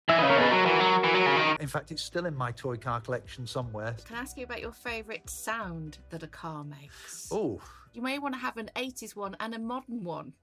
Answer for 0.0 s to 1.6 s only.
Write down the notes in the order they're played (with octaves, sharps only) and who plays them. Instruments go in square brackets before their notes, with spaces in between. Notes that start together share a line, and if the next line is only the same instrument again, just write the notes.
[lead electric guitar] E3 [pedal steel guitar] E5
[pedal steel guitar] B4 D#5
[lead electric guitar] C#3
[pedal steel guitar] A#4 C#5
[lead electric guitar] B2 [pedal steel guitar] G#4 B4
[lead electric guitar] F#3 [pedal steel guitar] F#4 A#4
[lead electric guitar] E3
F#3
E3
F#3
C#3
D#3